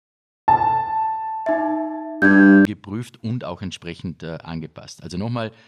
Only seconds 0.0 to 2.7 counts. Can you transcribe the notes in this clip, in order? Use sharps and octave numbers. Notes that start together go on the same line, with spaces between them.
A5
D#4 E5
G2 G6 G#6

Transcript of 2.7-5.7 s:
geprüft und auch entsprechend äh, angepasst. Also nochmal,